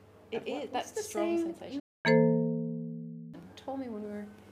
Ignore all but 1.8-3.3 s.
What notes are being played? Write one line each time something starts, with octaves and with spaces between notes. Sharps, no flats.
E3 A#3 A4 C5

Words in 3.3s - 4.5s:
You told me when we were.